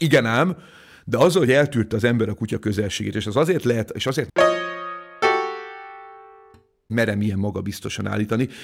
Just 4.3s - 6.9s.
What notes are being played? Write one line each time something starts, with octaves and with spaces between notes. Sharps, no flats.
F3 C#5 D#5
F#4 G4 A4